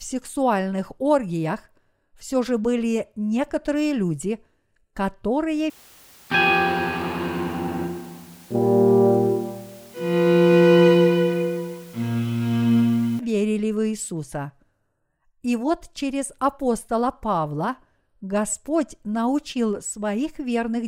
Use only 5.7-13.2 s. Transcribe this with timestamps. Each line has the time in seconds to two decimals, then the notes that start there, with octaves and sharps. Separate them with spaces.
6.31 E2 F3 G4 G#5
8.52 A#2 G3
9.98 F3 B4
11.94 A#2 A#3